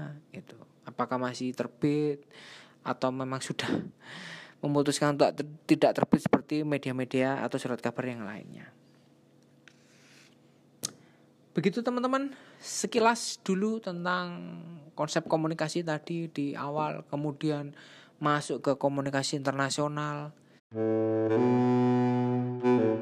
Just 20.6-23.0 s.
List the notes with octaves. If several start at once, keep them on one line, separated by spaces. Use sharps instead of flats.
A2
A2
B2
B2
A2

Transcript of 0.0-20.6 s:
gitu. Apakah masih terbit atau memang sudah memutuskan untuk tidak terbit seperti media-media atau surat kabar yang lainnya? Begitu teman-teman. Sekilas dulu tentang konsep komunikasi tadi di awal kemudian masuk ke komunikasi internasional.